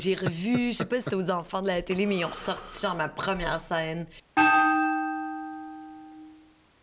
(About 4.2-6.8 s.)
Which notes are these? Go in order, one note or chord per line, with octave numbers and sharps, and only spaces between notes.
D#4 G5 A5 D#6 G6 E7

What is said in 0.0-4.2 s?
J'ai revu, je sais pas si c'était aux enfants de la télé, mais ils ont ressorti genre ma première scène.